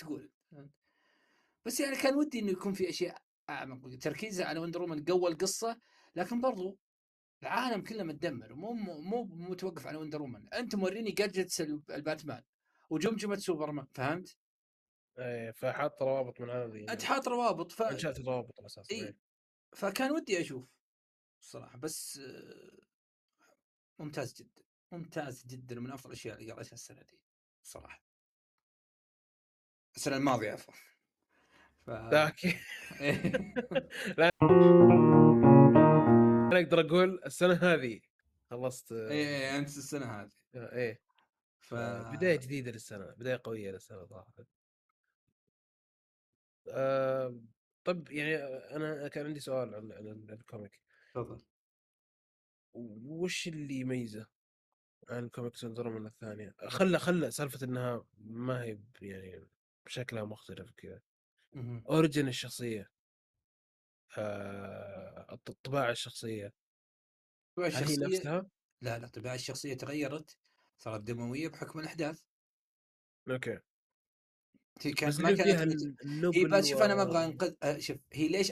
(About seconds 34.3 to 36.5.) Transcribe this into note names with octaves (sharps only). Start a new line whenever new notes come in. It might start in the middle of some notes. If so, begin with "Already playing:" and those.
D#3
F3 F#4
A#2
F3
D#3
A#2
A#2 C#3
D#3 D#4
A#2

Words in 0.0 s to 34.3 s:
تقول؟ بس يعني كان ودي إنه يكون في أشياء أعمق تركيزه على وندر قوى القصة لكن برضو العالم كله متدمر مو مو متوقف على Wonder Woman أنت موريني gadgets الباتمان وجمجمه سوبرمان فهمت؟ إيه فحط روابط من هذه أنت حاط روابط ف... إنشأت الروابط. إيه. فكان ودي أشوف الصراحه بس ممتاز جدا ممتاز جدا ومن أفضل الأشياء اللي قريتها السنة دي صراحة السنة الماضية عفوا ف... إيه. لا